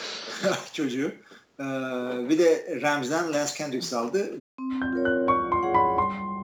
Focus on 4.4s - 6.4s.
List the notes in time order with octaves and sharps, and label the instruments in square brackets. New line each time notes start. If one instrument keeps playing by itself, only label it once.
[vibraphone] C4
[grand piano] G6
[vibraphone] F4 A#4 C#5
[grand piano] F#6
[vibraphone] F4 [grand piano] C#6
[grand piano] C6
[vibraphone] G#4 C#5 F#5
[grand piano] B5
[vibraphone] G3 [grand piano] C6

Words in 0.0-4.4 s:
çocuğu. Ee, bir de Rams'den Lance Kendricks aldı.